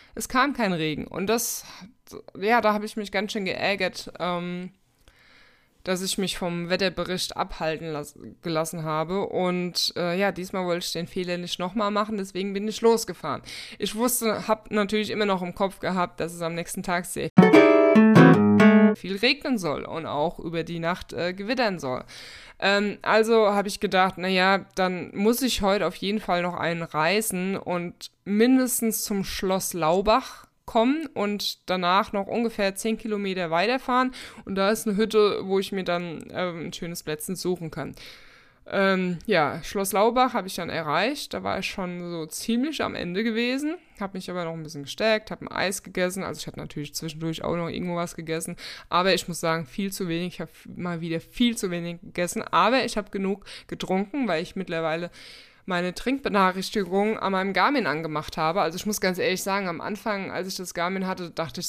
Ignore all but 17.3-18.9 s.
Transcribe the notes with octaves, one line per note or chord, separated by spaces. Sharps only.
F#3 A4
D#4 E4 G4 G#4 D5
A3
C#3 E3 F#3 A3 B3 C4
G#2
G#3 A3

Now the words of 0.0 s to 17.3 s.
Es kam kein Regen. Und das, ja, da habe ich mich ganz schön geärgert, ähm, dass ich mich vom Wetterbericht abhalten las gelassen habe. Und äh, ja, diesmal wollte ich den Fehler nicht nochmal machen, deswegen bin ich losgefahren. Ich wusste, habe natürlich immer noch im Kopf gehabt, dass es am nächsten Tag sehr